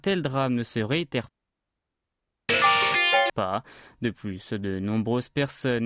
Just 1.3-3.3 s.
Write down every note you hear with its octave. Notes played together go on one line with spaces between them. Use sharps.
A#3 E4 A#4 C5
D4 A#4 G5 D6
G4
F4
B4 C#5 G5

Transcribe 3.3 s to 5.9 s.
pas. De plus, de nombreuses personnes